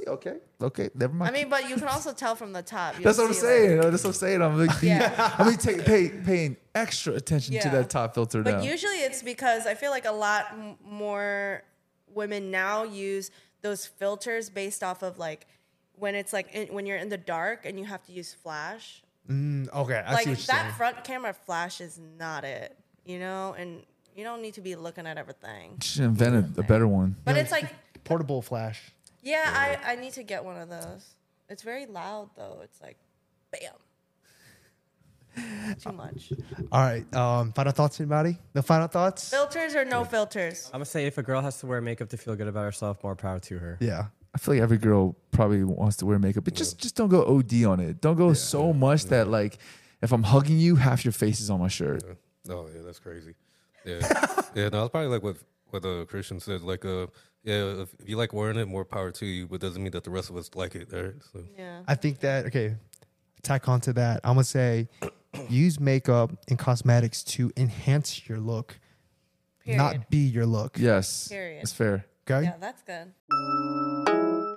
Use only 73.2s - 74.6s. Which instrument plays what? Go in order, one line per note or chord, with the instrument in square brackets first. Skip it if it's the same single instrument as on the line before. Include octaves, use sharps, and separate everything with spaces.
[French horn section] C#3 D4 [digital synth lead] E6
[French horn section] F3 F#3 E4 [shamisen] G#3